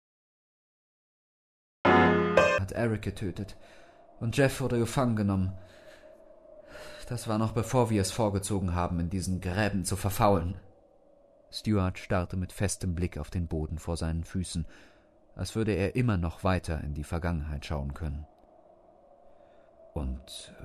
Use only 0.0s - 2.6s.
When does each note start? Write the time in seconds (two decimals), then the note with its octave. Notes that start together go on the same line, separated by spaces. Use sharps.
1.85 F#2 F3 G#3 B3 F#4
2.02 F3 G#3
2.37 C5 D5 D#7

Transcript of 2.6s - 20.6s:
hat Eric getötet und Jeff wurde gefangen genommen. Das war noch bevor wir es vorgezogen haben, in diesen Gräben zu verfaulen. Stuart starrte mit festem Blick auf den Boden vor seinen Füßen, als würde er immer noch weiter in die Vergangenheit schauen können. Und